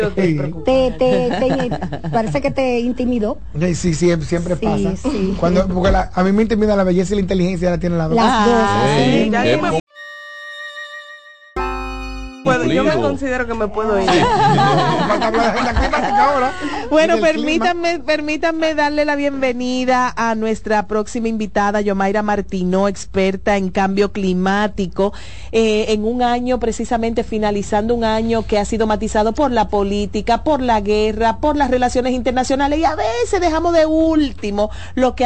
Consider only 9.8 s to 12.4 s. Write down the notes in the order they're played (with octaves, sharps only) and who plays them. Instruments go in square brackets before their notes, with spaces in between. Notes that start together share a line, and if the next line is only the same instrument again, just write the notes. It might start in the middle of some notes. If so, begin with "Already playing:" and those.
[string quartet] D5 A#6
[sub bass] G1 [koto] C4 [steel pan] F#4 A5 [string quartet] D#6 F#6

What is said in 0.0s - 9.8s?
Sí. Te, te, te- parece que te intimidó. Sí, sí, siempre, siempre Sí, pasa. sí. Cuando, porque la- a mí me intimida la belleza y la inteligencia, la tiene la dos. Las dos.